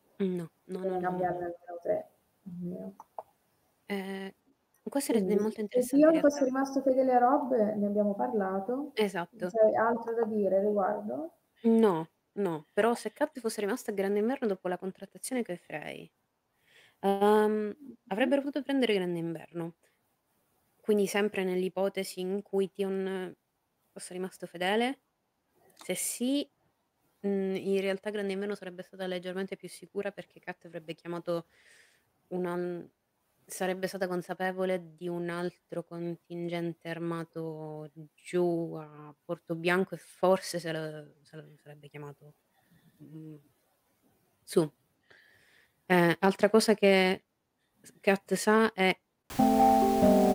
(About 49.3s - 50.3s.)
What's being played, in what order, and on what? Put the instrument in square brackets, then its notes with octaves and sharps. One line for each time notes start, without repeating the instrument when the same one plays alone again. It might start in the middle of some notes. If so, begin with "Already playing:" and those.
[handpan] A3 C4 [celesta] G5
[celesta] G5
G4
[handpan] G3 B3 [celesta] D#5